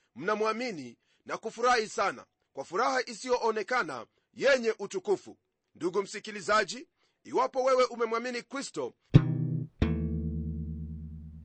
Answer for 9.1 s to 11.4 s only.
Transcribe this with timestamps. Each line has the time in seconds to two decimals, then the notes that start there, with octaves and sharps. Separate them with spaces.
9.14 G2 B2 D#3 E3
9.82 D#2 E3 A3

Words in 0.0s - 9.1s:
mnamwamini na kufurahi sana kwa furaha isiyoonekana yenye utukufu. Ndugu msikilizaji iwapo wewe umemwamini kristo